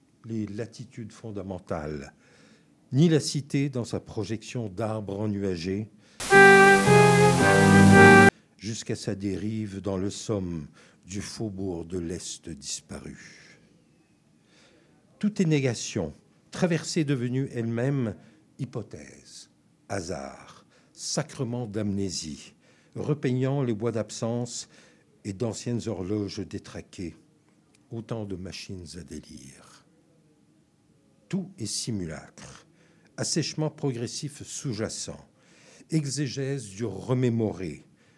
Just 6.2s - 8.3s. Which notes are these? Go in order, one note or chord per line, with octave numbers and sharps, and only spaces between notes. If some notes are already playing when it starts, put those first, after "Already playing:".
D3 G3 B3 G4
F2 C3 F3 G#4
G2 D#3 G3 B3 G4
G#2 D#3 F#3 A#3 C#4 G4